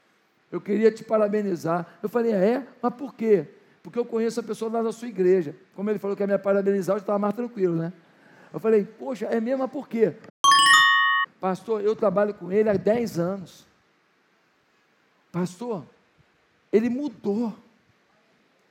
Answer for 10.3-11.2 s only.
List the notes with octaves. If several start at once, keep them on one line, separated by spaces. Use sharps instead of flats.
C#6
A6
F#7
A#6
D#6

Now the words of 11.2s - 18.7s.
Pastor, eu trabalho com ele há 10 anos. Pastor, ele mudou.